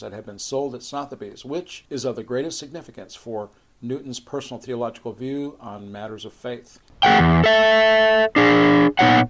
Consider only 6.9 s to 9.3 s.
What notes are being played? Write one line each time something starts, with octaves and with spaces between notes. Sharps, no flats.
A3 G#4 F#5 G5
E2
A4 E5
D4 G#4
A#2 B3 D#4 F4 C#5 F#5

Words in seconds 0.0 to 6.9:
that had been sold at Sotheby's, which is of the greatest significance for Newton's personal theological view on matters of faith.